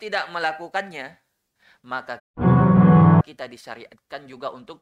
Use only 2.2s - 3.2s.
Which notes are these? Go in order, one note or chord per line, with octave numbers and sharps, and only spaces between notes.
E2 C3 F#3
G#2 D3 E3 F#3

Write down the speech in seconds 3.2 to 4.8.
kita disyariatkan juga untuk